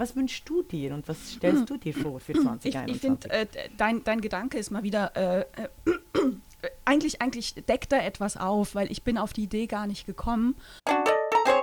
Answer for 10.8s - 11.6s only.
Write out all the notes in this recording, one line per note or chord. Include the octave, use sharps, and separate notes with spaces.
C#4 D4 F#4
A4 D5 D#5
A4 A#5
C4 G#4 C5 C#5